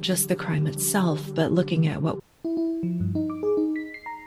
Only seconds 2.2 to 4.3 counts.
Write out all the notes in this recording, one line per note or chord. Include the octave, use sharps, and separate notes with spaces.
E4
E4
F3
G2
D#4
D6
G#4
D#4
B6
C7
A#5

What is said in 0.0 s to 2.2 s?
just the crime itself, but looking at what